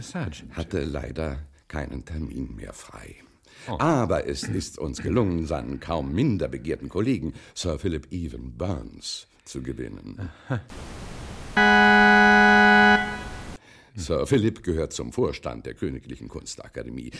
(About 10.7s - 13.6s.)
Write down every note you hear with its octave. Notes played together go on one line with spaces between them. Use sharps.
G#3 F#5 G#5 B5